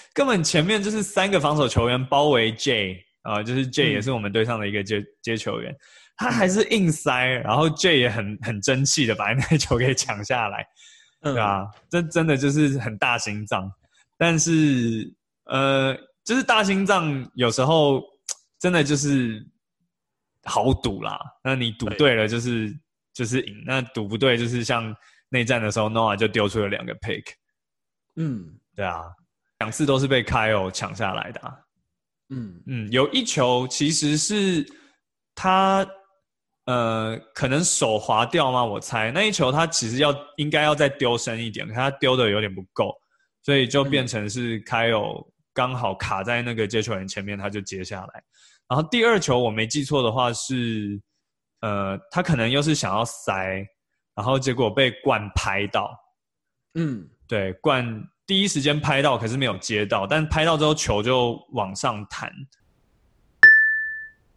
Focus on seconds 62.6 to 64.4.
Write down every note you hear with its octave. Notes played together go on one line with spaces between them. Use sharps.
A6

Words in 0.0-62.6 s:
根本前面就是三个防守球员包围 J 啊，就是 J 也是我们队上的一个接、嗯、接球员，他还是硬塞，然后 J 也很很争气的把那球给抢下来，对啊，这真的就是很大心脏。但是呃，就是大心脏有时候真的就是好赌啦。那你赌对了就是就是赢，那赌不对就是像。内战的时候，Noah 就丢出了两个 pick。嗯，对啊，两次都是被 Kyle 抢下来的啊。嗯嗯，有一球其实是他呃，可能手滑掉吗？我猜那一球他其实要应该要再丢深一点，可他丢的有点不够，所以就变成是 Kyle 刚好卡在那个接球员前面，他就接下来。然后第二球我没记错的话是，呃，他可能又是想要塞。然后结果被冠拍到，嗯，对，冠第一时间拍到，可是没有接到，但拍到之后球就往上弹，